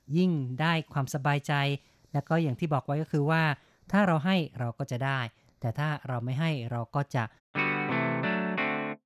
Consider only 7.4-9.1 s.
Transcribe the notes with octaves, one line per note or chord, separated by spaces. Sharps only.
D3 G3 B3 F#4
C3 E3 A3
F#3 A3 D4
D3 A3 C4 F#4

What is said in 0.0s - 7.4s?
ยิ่งได้ความสบายใจและก็อย่างที่บอกไว้ก็คือว่าถ้าเราให้เราก็จะได้แต่ถ้าเราไม่ให้เราก็จะ